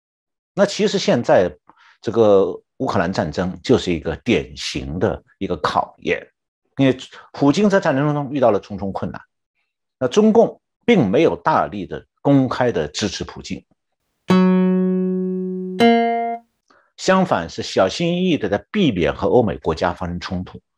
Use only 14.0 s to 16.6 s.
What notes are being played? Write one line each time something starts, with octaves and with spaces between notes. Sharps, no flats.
F#3
A#3